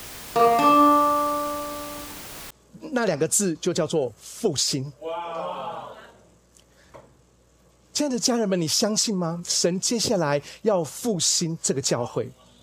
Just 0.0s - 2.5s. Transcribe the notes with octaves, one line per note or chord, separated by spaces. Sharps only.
A#3
D4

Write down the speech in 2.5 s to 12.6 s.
那两个字就叫做复兴。哇亲爱的家人们，你相信吗？神接下来要复兴这个教会，